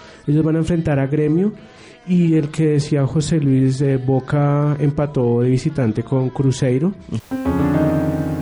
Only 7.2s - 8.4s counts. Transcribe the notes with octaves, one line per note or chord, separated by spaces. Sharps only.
C4
F2 C#3 F3 C#4
D3 D4
D#3 D#4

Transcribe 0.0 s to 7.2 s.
Ellos van a enfrentar a Gremio. Y el que decía José Luis de Boca empató de visitante con Cruzeiro